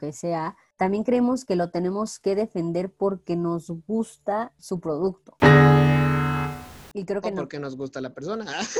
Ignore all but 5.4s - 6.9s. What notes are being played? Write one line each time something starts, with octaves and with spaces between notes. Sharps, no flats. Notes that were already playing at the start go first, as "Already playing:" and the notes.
E2 D3 G#4 A#6